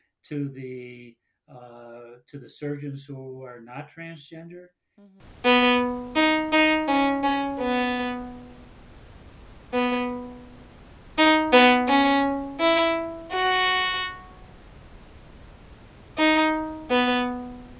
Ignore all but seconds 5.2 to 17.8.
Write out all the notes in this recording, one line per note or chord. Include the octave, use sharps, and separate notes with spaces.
B3
D#4
D#4
C#4
C#4
B3
B3
D#4
B3
C#4
E4
F#4
D#4
B3